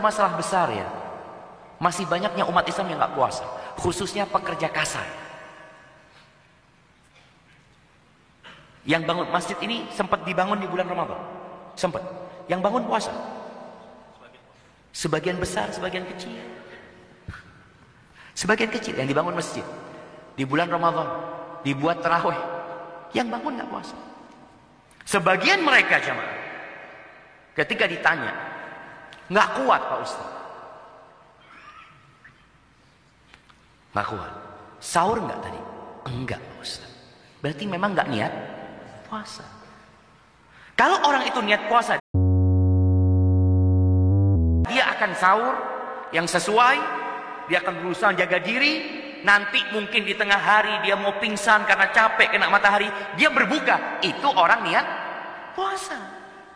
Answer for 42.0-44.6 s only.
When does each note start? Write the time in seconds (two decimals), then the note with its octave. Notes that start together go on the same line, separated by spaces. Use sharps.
42.14 F#2
44.11 G2
44.36 E2